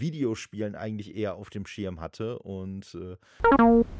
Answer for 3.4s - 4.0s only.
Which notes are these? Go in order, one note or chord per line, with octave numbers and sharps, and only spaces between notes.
A#4
C#4
A#3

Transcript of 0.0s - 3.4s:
Videospielen eigentlich eher auf dem Schirm hatte. Und äh,